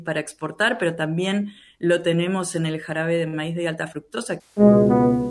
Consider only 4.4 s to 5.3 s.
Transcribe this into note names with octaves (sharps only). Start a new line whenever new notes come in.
C#2 B2 G#3
B3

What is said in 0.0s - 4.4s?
para exportar, pero también lo tenemos en el jarabe de maíz de alta fructosa